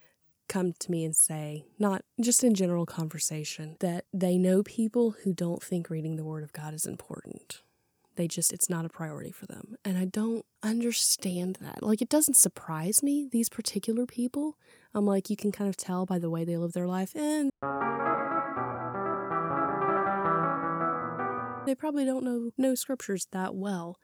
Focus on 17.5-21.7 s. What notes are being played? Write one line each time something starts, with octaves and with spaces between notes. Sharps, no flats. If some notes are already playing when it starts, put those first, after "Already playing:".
C#3
A#3 G4 A#4
C#4
E4 G#4
C#4
E4
C#4
B2 G4
B2
E4
G3
E4
C#4
E3 G4
C#3
E4
G3
G4
G3 E4
G4
G3
E3
C#4
E3
B3 E4
A#2
B3 G4
A#2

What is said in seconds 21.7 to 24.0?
they probably don't know, know scriptures that well.